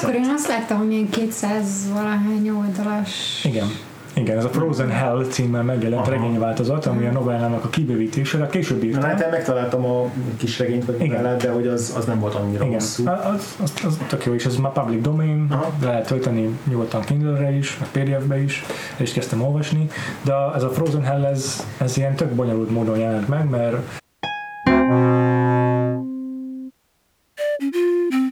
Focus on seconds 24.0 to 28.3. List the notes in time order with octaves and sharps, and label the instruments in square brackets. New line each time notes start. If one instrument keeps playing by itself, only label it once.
[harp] G#5
[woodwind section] D2 [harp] C4
[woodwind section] B2
[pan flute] D5
C#4
F4
C4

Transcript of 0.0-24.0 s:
Ja, akkor én azt láttam, hogy ilyen 200 valahány oldalas. Igen. Igen, ez a Frozen Hell címmel megjelent Aha. regényváltozat, ami a novellának a kibővítése, a később írtam. Na, hát megtaláltam a kis regényt, vagy novellát, de hogy az, az nem volt annyira Igen. hosszú. Az, az, az, tök jó, és ez már public domain, Aha. lehet tölteni nyugodtan Kindle-re is, a PDF-be is, és kezdtem olvasni, de ez a Frozen Hell, ez, ez ilyen tök bonyolult módon jelent meg, mert